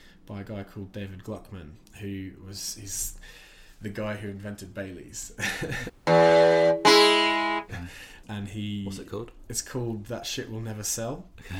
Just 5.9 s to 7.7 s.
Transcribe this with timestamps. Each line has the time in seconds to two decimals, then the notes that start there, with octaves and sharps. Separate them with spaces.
6.07 E2
6.85 G#3 E4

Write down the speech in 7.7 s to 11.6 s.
and he What's it called? it's called That Shit Will Never Sell,